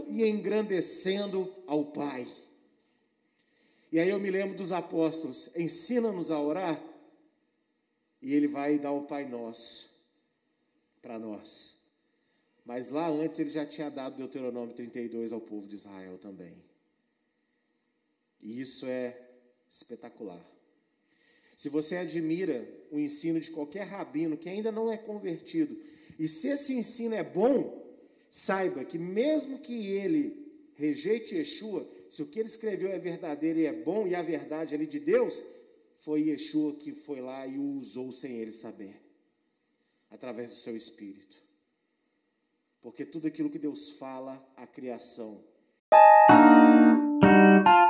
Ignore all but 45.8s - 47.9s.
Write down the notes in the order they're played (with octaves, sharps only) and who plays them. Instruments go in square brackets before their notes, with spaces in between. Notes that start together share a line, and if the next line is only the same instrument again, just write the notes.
[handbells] D#5 G#5 A5
[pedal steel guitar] A#3 D#4 F#4 [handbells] D4
[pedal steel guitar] G3 D#4 F#4
[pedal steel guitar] F4 [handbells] A5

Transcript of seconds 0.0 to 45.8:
e engrandecendo ao Pai. E aí eu me lembro dos apóstolos: ensina-nos a orar e ele vai dar o Pai Nosso para nós. Mas lá antes ele já tinha dado Deuteronômio 32 ao povo de Israel também. E isso é espetacular. Se você admira o ensino de qualquer rabino que ainda não é convertido, e se esse ensino é bom, saiba que mesmo que ele rejeite Yeshua, se o que ele escreveu é verdadeiro e é bom, e a verdade é ali de Deus, foi Yeshua que foi lá e o usou sem ele saber, através do seu espírito. Porque tudo aquilo que Deus fala, a criação,